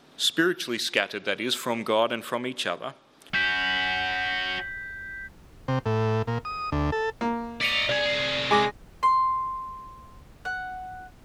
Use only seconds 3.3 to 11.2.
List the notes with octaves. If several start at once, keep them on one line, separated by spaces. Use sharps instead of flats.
C#4 F#4 G6 B6
C3
A2
A#2
D#6
D2
A4
A#3
D5 D#5 B6 C#7 F7
C2 G#4 D5
G#3 G#5 D6 A#6
C6
F#5